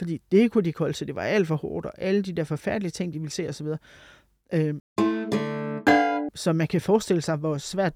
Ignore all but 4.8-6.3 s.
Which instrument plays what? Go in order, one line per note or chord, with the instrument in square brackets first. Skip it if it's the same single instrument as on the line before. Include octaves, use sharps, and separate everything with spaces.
[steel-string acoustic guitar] A3 [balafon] E4
[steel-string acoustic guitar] D3 A3
[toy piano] D4 D5 F#5 [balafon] A4 [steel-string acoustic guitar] B4 F5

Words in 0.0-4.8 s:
Fordi det kunne de holde til, det var alt for hårdt, og alle de der forfærdelige ting, de ville se osv. Øh,